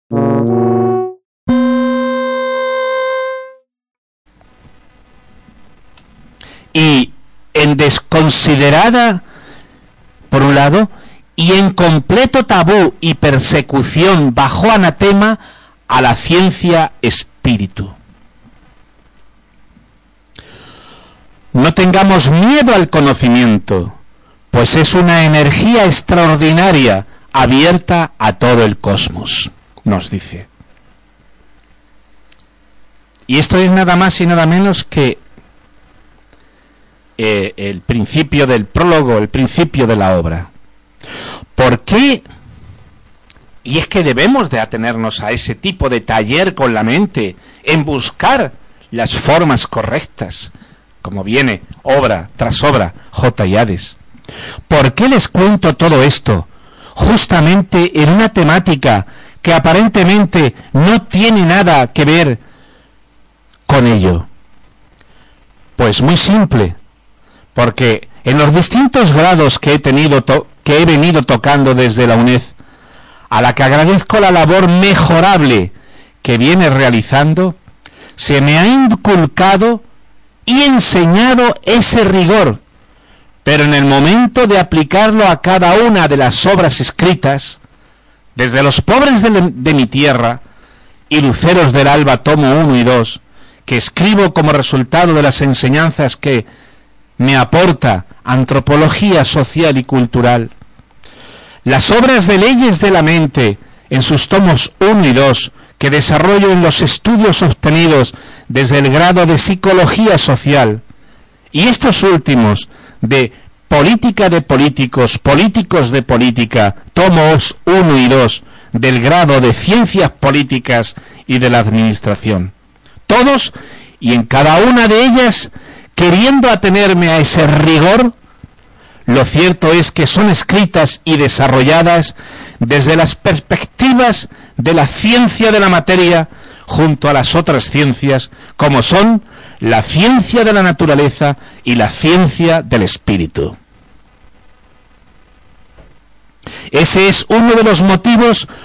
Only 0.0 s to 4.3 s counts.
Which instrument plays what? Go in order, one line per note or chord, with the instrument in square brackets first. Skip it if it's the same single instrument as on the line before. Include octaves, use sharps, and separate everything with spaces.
[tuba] A#2 [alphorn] C#3
[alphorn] F#4
[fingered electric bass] B3 [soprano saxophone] C5